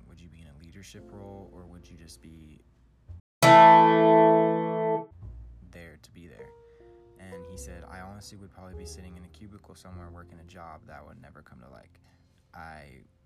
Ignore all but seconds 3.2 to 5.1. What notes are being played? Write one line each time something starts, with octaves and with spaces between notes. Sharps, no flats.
E3 A3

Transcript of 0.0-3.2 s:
Would you be in a leadership role or would you just be